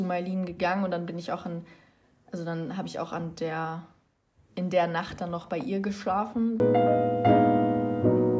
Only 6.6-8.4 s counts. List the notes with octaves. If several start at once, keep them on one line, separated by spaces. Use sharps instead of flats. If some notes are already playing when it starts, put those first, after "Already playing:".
Already playing: A#2 G#3 B3 D#4 B4
F5
D#5
A#2 G#3 B3 D#4 F5
A#2 F#3 B3 D#4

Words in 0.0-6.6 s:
Mailin gegangen und dann bin ich auch an, also dann habe ich auch an der, in der Nacht dann noch bei ihr geschlafen,